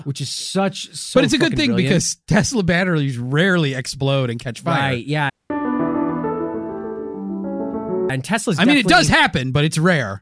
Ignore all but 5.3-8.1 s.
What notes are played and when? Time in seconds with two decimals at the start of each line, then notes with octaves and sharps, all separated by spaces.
5.50 D4
5.65 B3
5.79 E3
5.95 D4
6.09 B3
6.24 A4
6.40 E4
6.54 A3
6.69 G4
6.84 A4
6.99 D4
7.14 G3
7.29 E4
7.44 C#4
7.59 A3
7.73 A3
7.88 F#3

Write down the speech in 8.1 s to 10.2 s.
And tesla's I mean, it does happen, but it's rare.